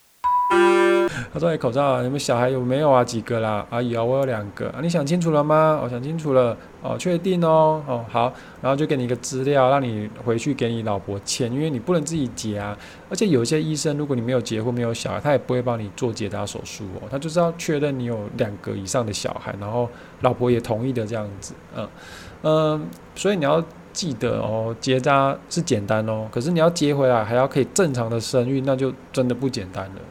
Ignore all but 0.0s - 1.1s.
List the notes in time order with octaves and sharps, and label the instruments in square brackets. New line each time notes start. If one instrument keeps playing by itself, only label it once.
[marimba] B5
[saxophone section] G3 [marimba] F4